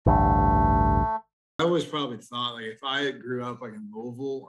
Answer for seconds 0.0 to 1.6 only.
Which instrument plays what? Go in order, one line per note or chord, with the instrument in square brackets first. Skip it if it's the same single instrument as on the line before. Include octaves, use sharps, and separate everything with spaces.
[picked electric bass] A1 D2 G2 [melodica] A3